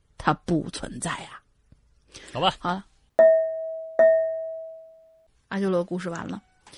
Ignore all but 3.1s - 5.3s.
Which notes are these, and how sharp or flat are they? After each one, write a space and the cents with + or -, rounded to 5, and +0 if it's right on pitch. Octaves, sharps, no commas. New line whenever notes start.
E5 -35
E5 -30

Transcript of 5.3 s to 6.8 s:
阿修罗故事完了。